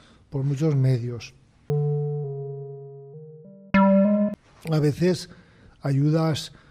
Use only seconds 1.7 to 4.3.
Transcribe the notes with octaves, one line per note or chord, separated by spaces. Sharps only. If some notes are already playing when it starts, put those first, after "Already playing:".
Already playing: D3
C#3
D#3
G3
G3
G#3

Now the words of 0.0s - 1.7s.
por muchos medios.